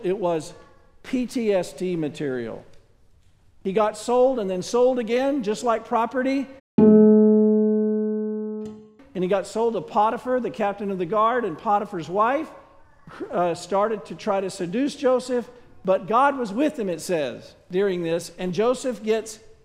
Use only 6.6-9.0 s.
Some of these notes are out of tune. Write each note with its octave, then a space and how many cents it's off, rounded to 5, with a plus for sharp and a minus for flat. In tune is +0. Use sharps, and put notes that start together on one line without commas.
A3 -45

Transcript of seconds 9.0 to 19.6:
And he got sold to Potiphar, the captain of the guard, and Potiphar's wife uh, started to try to seduce Joseph. But God was with him, it says, during this. And Joseph gets